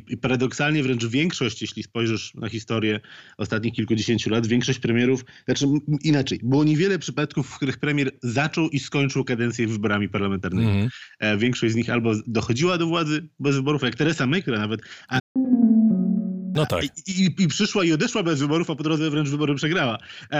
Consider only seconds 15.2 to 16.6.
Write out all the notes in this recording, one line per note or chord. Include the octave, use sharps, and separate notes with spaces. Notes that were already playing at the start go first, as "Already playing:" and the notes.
C4
B3
A#3
A3
F#3